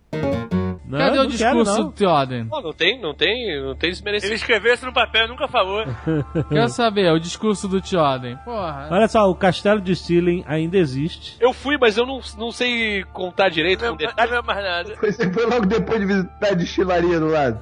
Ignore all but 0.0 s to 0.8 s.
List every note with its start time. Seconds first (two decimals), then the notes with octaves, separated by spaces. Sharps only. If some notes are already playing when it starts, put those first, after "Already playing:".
0.13 D#3 D#4
0.23 C#3 C#4
0.32 A#2 A#3
0.51 F#2 F#3